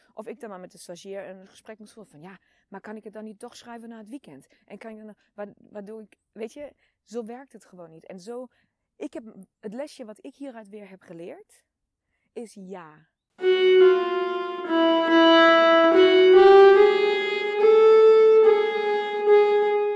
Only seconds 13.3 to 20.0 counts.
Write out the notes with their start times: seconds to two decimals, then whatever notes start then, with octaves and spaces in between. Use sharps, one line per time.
13.41 F#4
13.83 F4
14.66 E4
15.09 E4
15.93 F#4
16.35 G4
16.77 G#4
17.61 A4
18.45 G#4
19.28 G#4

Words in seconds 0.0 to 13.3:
Of ik dan maar met de stagiair een gesprek moest voeren van ja, maar kan ik het dan niet toch schrijven na het weekend? En kan ik dan, waardoor ik, weet je, zo werkt het gewoon niet. En zo, ik heb, het lesje wat ik hieruit weer heb geleerd, is ja,